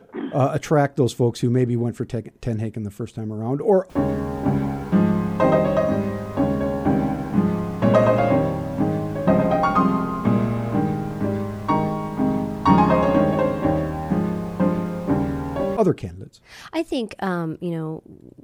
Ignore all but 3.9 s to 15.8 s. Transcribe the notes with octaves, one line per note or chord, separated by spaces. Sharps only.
D#2 C#3 G#3 C#5
C#2 C#3 G3
G#2 F3 G#3
F2 D#3 G3 C5 D#5
C5 D#5
C#5
C5 D#5
G#2 G3
D#2 C#3 G#3 C#5
C#5
C#2 C3 D#3 G3
G#2 F3 G#3
C2 A#2 G#3 C#5
C5 D#5
C5 D#5
C#5 F5
F2 D#3 G3 C#5
G#2 D#3 G#3
C#5
C#2 C3 F3 G#3 C5 D#5
C5 D#5
D#5 G5
C#6 F6
C2 C3 F3 G#3 C6 D#6
C2 A#2 G#3
G2 D#3 G#3
G#2 G3
G2 D#3 G#3 A#5 C#6
F2 C3 D#3 G#3
D#2 C#3 F3 G#3 A#5 C#6
G#5 C6
C5 D#5
C#5
G2 D#3 G#3 C#5
C#5
C5
D#2 D#3 G3 C#5
G#2 F3 G#3
G2 F3 G#3 C5
D#2 C#3 G3
G3 C#5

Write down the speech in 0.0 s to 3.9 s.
uh, attract those folks who maybe went for Ten TenHaken the first time around, or